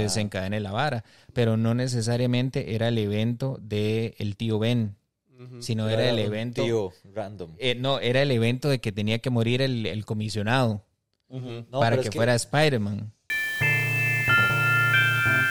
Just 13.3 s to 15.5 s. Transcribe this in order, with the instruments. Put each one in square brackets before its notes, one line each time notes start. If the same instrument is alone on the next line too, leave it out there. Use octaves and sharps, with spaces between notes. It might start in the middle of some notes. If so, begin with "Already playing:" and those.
Already playing: [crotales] A6 D7 G7
[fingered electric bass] A#2 D3 [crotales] A6 C7 E7
[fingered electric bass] A2 C3 [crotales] F6 A6 E7
[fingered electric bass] G2 A#2
A#2 D3
[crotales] G6 D7 G7
[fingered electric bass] A2 C3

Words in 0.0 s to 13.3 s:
desencadene la vara, pero no necesariamente era el evento de el tío Ben, sino era el evento... Tío, random. Eh, no, era el evento de que tenía que morir el, el comisionado No, para que, es fuera Spider-Man.